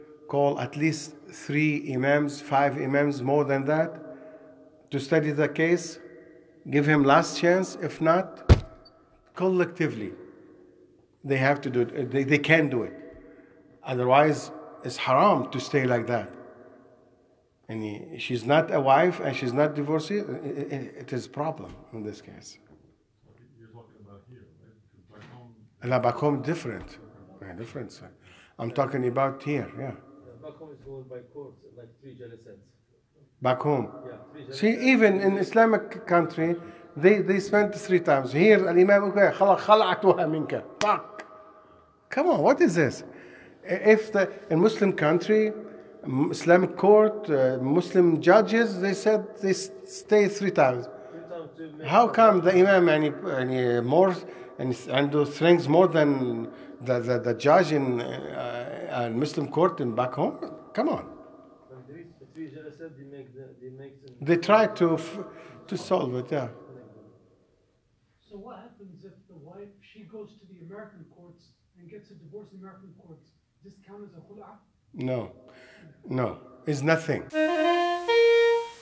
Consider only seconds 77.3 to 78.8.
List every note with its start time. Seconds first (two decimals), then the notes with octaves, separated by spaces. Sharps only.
77.34 D#4
77.48 F4
77.56 D#4
77.64 F4
78.08 A#4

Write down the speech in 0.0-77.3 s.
call at least three imams, five imams, more than that, to study the case. Give him last chance. If not, collectively, they have to do it. They, they can do it. Otherwise, it's haram to stay like that And he, she's not a wife and she's not divorcee. It, it, it is a problem in this case. You're talking about here, right? Because back home, La back home different. Yeah, different. sir. I'm talking about here, yeah. Yeah, Back home is going by courts, like three jalsats. Back home. Yeah, three See, jalsats. even in Islamic country, they, they spent three times. Here, الإمام يقول خلاص خلعتها منك. Fuck. Come on, what is this? If the in Muslim country, M- Islamic court, uh, Muslim judges, they said they s- stay three times. Three times to make How come the imam يعني, يعني more and عنده strength more than the, the, the judge in uh, uh, Muslim court in back home? Come on. When there is three jalsat, they make the, they make them. They try to f- to solve it, yeah. So what happens if the wife, she goes to the American courts and gets a divorce in American courts? Does this count as a khul'a? No, no, it's nothing.